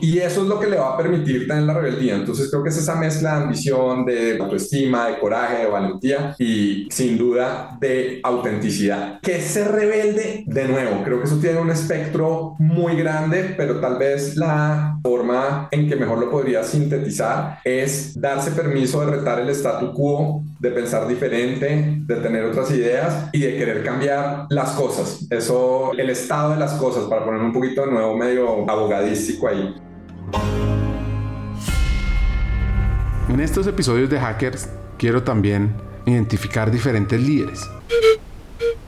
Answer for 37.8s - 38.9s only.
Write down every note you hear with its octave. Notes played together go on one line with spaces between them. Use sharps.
A#4
A4
A#4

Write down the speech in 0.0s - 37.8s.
Y eso es lo que le va a permitir tener la rebeldía. Entonces creo que es esa mezcla de ambición, de autoestima, de coraje, de valentía y sin duda de autenticidad. Que ser rebelde, de nuevo, creo que eso tiene un espectro muy grande, pero tal vez la forma en que mejor lo podría sintetizar es darse permiso de retar el statu quo, de pensar diferente, de tener otras ideas y de querer cambiar las cosas. Eso, el estado de las cosas, para poner un poquito de nuevo medio abogadístico ahí. En estos episodios de Hackers quiero también identificar diferentes líderes.